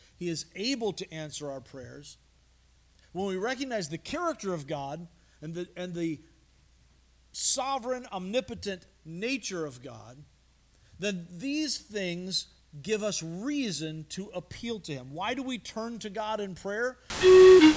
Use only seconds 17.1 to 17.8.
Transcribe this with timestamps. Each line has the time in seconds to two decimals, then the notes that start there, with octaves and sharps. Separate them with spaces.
17.22 F#4
17.60 D#4